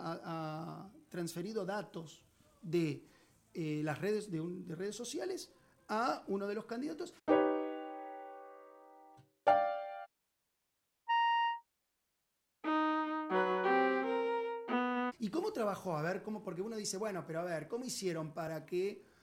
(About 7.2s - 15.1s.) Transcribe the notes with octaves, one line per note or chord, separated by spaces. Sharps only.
D#4 G4 B4 C#5
D5 F5 G5
A#5
D#4
F#3 B4
C4 G4
A#4
B3